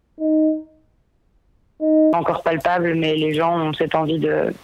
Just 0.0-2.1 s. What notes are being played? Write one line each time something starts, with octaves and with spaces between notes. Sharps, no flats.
D#4
D#4